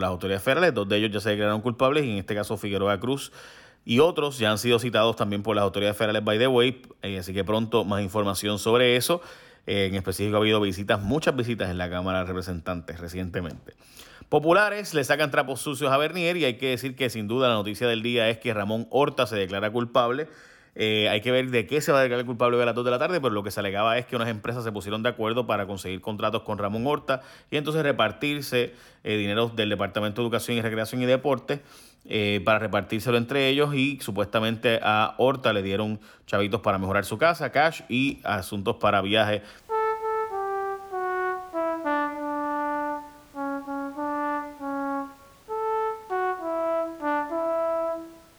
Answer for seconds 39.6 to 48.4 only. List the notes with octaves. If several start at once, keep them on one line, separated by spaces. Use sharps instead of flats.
A4
A4
G4
F#4
E4
D4
D4
C#4
C#4
D4
C#4
A4
F#4
E4
D4
E4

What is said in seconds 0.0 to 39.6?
las autoridades federales. Dos de ellos ya se declararon culpables y en este caso Figueroa Cruz y otros ya han sido citados también por las autoridades federales, by the way. Eh, así que pronto más información sobre eso en específico ha habido visitas, muchas visitas en la Cámara de Representantes recientemente. Populares le sacan trapos sucios a Bernier y hay que decir que sin duda la noticia del día es que Ramón Horta se declara culpable. Eh, hay que ver de qué se va a declarar culpable a las 2 de la tarde, pero lo que se alegaba es que unas empresas se pusieron de acuerdo para conseguir contratos con Ramón Horta y entonces repartirse eh, dinero del Departamento de Educación y Recreación y Deporte eh, para repartírselo entre ellos y supuestamente a Horta le dieron chavitos para mejorar su casa, cash y asuntos para viajes